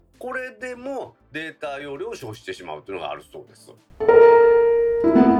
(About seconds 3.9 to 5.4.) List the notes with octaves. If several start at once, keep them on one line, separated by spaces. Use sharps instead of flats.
A4
A#4
E4
B3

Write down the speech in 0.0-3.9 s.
これでもデータ容量を消費してしまうというのがあるそうです。